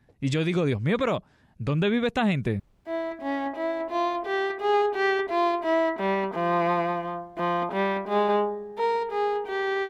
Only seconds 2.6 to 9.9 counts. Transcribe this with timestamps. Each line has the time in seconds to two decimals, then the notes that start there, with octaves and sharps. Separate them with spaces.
2.88 E4
3.22 C#4
3.57 E4
3.91 F4
4.26 G4
4.61 G#4
4.95 G4
5.30 F4
5.64 E4
6.00 G3
6.35 F3
7.38 F3
7.73 G3
8.08 G#3
8.78 A#4
9.12 G#4
9.47 G4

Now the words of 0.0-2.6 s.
Y yo digo, Dios mío, pero ¿dónde vive esta gente?